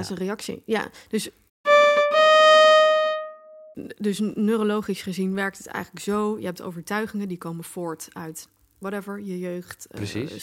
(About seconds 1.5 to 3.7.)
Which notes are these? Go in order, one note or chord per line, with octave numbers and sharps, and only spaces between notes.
D5
D#5